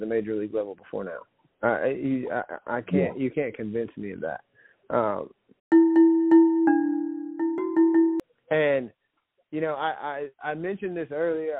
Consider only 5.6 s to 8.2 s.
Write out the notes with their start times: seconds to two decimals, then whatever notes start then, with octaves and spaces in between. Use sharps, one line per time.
5.72 E4
5.96 E4
6.31 E4
6.67 D4
7.39 E4
7.58 F#4
7.76 E4
7.95 E4